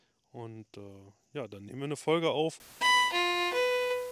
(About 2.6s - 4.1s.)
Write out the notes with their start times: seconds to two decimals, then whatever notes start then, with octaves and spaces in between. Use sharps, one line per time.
2.81 B5
3.12 F4
3.53 B4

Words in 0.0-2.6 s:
Und äh, ja, dann nehmen wir eine Folge auf.